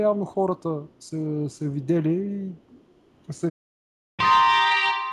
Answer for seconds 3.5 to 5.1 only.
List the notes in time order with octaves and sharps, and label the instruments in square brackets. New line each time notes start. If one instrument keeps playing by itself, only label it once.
[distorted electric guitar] G4 [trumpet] A#5 [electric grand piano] C6 D#6 A6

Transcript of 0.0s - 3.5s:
явно хората са, са видели и са